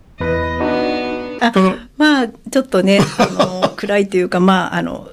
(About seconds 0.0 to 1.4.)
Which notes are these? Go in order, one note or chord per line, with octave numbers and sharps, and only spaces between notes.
E2 B4 D#5
B3 D4 D#4 F#4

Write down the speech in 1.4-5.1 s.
あまあ、ちょっとね、あの、暗いというか、まあ、あの、